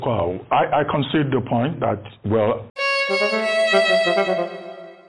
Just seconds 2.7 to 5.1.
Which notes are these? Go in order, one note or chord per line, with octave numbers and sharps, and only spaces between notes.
C#5
G3 C#5
G#3
A3
E5
G3
F#3
F3
G3
F#3
F3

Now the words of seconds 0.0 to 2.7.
Quao, I, I concede the point that, well,